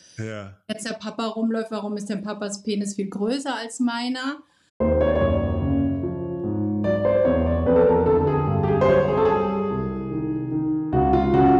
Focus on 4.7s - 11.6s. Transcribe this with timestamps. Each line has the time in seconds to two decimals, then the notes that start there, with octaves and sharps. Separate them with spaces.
4.80 D#2 C5
5.01 C#5
5.09 D5
5.15 C#5
5.21 F#2
5.62 C#3
6.03 F3
6.43 G#2
6.84 F#3 D5
7.05 C5
7.25 E2 C#5
7.46 D5
7.66 F2 B4
7.76 A4
7.87 A#4
8.06 D3 A4
8.27 G#4
8.47 G2
8.63 G4
8.68 G#4
8.81 C5
8.88 F#3 C#5
9.08 G#4
9.17 A4
9.25 G3 G#4
9.70 C2
10.11 D#3
10.51 D#3
10.92 C#2 F#4
11.13 F4
11.34 C#3 F#4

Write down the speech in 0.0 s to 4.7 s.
ja. jetzt der Papa rumläuft, warum ist denn Papas Penis viel größer als meiner?